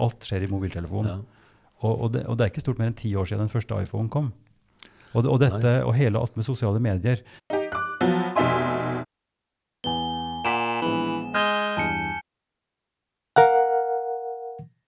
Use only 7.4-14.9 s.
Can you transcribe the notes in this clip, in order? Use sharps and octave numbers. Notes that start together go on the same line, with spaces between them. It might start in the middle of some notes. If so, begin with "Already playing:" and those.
D#4 G4
D6 F#6
F3 F#3 B3
F1 B2 D#4 E5 G#5 C6
E2 B3 G#5 G7
A#2 F#5 D6 B6 E7
A#1 E3 G#3 B3
G#3 F6 G6 G#6 G7
E2 G2 G#5 A5 C#7
A#4 F5 F#5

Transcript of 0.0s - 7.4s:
Alt skjer i mobiltelefonen. Ja. Og, og, det, og det er ikke stort mer enn ti år siden den første iPhone kom. Og, og dette, og hele alt med sosiale medier.